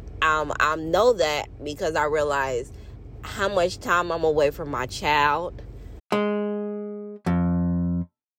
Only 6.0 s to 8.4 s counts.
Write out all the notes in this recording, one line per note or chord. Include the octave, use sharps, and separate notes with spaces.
G#3
F2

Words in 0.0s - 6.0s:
um I know that because I realize how much time I'm away from my child,